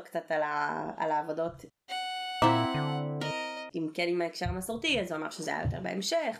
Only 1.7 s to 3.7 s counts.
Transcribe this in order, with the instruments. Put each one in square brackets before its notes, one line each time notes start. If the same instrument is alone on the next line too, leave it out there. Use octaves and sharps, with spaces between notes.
[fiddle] F#5
[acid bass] A#2 [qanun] C4 E4 [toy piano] F5 A#5 D6
[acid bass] D3
[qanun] A#4 [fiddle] D#5